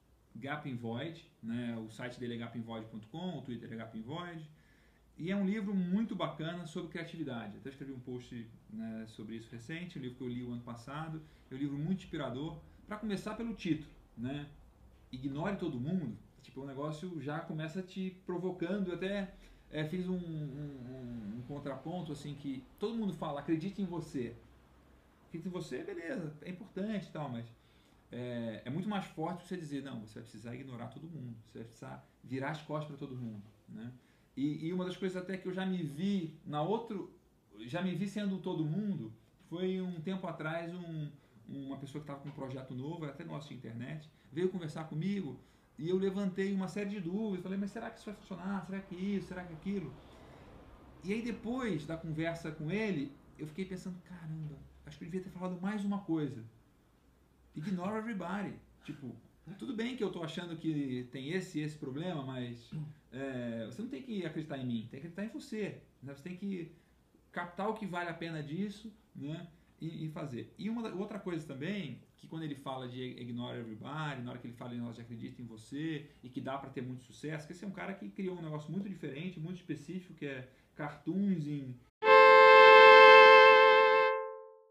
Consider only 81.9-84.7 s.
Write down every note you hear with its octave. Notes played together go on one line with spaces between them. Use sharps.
A4 C5